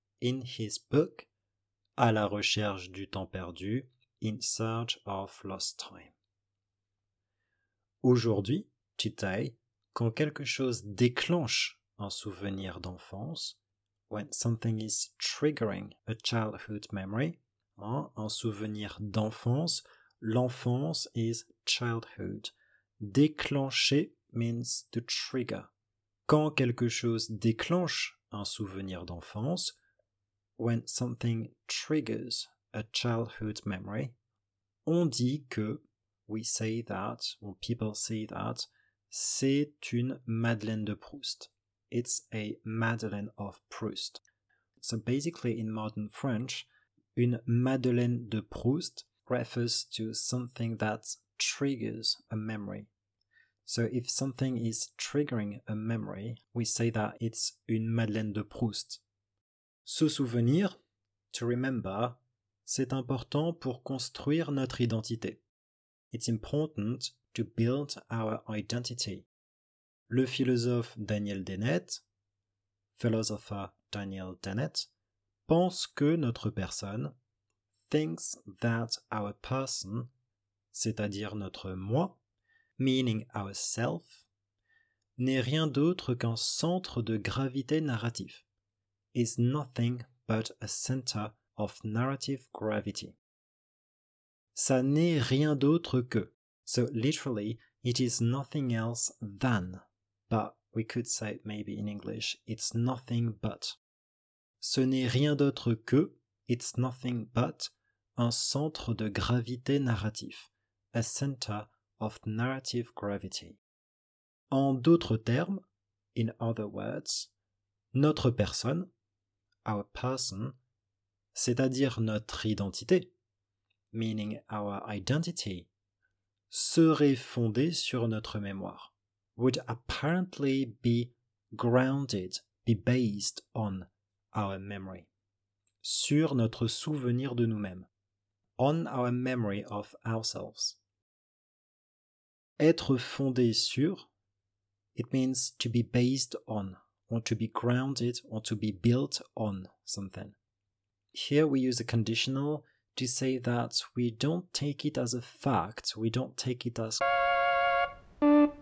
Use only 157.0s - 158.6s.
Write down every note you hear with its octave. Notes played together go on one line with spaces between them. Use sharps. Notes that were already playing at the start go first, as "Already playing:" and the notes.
C#5 F5
D4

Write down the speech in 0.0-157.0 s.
In his book, à la recherche du temps perdu, in search of lost time. Aujourd'hui, today, quand quelque chose déclenche un souvenir d'enfance, when something is triggering a childhood memory, hein, un souvenir d'enfance, l'enfance is childhood. Déclencher means to trigger. Quand quelque chose déclenche un souvenir d'enfance, when something triggers a childhood memory, on dit que, we say that, or people say that, c'est une Madeleine de Proust. It's a Madeleine of Proust. So basically in modern French, une Madeleine de Proust refers to something that triggers a memory. So if something is triggering a memory, we say that it's une Madeleine de Proust. Se souvenir, to remember, c'est important pour construire notre identité. It's important to build our identity. Le philosophe Daniel Dennett, philosopher Daniel Dennett, pense que notre personne, thinks that our person, c'est-à-dire notre moi, meaning ourself, n'est rien d'autre qu'un centre de gravité narratif, is nothing but a center of narrative gravity. Ça n'est rien d'autre que. So literally, it is nothing else than. But we could say maybe in English, it's nothing but. Ce n'est rien d'autre que, it's nothing but, un centre de gravité narratif. A center of narrative gravity. En d'autres termes, in other words, notre personne, our person, c'est-à-dire notre identité, meaning our identity, serait fondée sur notre mémoire, would apparently be grounded, be based on our memory, sur notre souvenir de nous-mêmes, on our memory of ourselves. Être fondé sur, it means to be based on, or to be grounded, or to be built on something. Here we use a conditional to say that we don't take it as a fact, we don't take it as